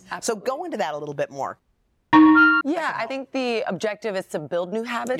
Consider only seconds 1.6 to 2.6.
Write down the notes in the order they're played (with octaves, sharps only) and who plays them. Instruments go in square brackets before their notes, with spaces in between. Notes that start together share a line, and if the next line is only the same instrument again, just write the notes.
[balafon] D#4 A#5 C#6
[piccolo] F6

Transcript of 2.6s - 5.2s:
Yeah, I think the objective is to build new habits.